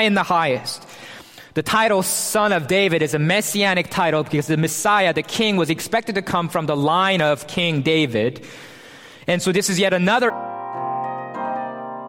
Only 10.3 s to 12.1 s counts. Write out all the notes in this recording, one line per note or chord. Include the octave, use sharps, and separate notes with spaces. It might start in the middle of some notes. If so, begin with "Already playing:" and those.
Already playing: A#2 G3 A#3 C4 A#4
C3 F3 A#3
D#5
D#5
C3 D#3 G3 A#3 C5
D#5
D5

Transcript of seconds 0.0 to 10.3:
in the highest. The title Son of David is a messianic title because the Messiah, the king, was expected to come from the line of King David. And so this is yet another